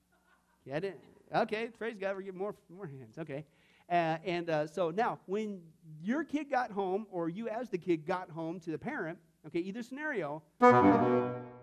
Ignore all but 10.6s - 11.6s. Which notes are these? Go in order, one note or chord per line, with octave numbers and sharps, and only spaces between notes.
B3
B2
G2
A#3
B2